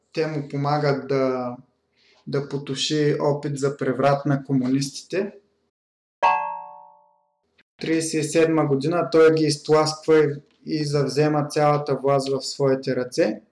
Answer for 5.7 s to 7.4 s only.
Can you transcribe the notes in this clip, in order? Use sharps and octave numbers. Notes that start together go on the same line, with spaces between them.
D5 F#5 A5 A#5 C#6